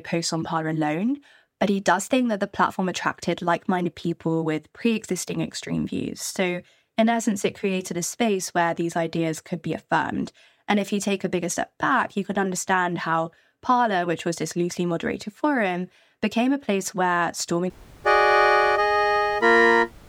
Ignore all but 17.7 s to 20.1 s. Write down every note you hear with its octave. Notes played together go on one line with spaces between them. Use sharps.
F#4 G#4 D5 D#5
G#4 D#5
A#3 F4 A#4 B5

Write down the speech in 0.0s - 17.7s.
posts on Parler alone, but he does think that the platform attracted like minded people with pre existing extreme views. So, in essence, it created a space where these ideas could be affirmed. And if you take a bigger step back, you could understand how Parler, which was this loosely moderated forum, became a place where storming